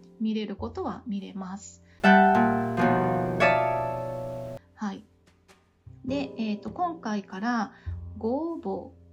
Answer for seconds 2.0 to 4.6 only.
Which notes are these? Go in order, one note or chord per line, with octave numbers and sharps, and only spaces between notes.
G3 E5 F#5 A5 G6
A#2
D#2 B2 F3
C#5 D5 E5 F5 A5 D#6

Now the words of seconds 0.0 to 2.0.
見れることは見れます。